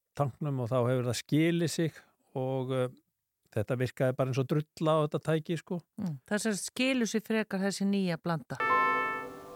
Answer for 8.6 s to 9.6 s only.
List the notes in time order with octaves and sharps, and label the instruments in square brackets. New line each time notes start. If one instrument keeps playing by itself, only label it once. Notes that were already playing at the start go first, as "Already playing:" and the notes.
Already playing: [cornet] A4 [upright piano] D6
[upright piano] C6